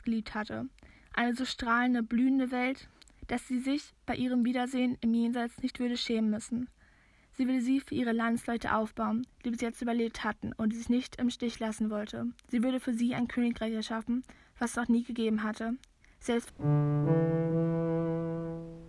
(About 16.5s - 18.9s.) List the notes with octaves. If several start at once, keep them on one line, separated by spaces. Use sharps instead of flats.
D3
E3
E3